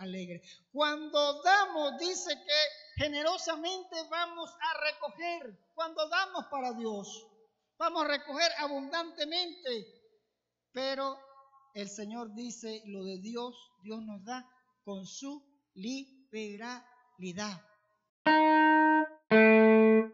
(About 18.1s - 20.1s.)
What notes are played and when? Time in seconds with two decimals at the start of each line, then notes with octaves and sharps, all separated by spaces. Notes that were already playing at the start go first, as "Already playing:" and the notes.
18.27 D#4
19.31 A3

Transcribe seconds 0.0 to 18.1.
alegre. Cuando damos, dice que generosamente vamos a recoger. Cuando damos para Dios, vamos a recoger abundantemente. Pero el Señor dice, lo de Dios, Dios nos da con su liberalidad.